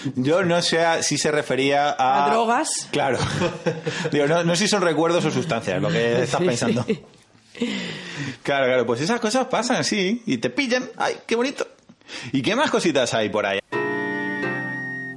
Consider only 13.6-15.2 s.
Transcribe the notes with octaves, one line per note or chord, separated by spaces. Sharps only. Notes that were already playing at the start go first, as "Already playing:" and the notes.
A#2 C#3 G3 D4 E4 A#6
C3 F3 G4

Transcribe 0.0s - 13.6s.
Yo no sé a- si se refería a... ¿A drogas? Claro. Digo, no, no sé si son recuerdos o sustancias lo que estás Sí, pensando. sí. Claro, claro, pues esas cosas pasan, sí, y te pillan. ¡Ay, qué bonito! ¿Y qué más cositas hay por ahí?